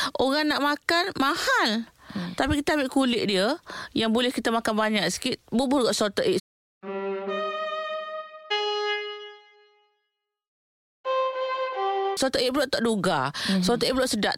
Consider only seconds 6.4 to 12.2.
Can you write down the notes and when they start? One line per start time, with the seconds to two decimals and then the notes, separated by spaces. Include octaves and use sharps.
6.84 G3
7.30 D#5
8.51 G#4
11.06 C5
11.35 C5
11.75 G4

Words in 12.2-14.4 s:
Salted egg pula tak duga. Hmm. Salted egg pula sedap.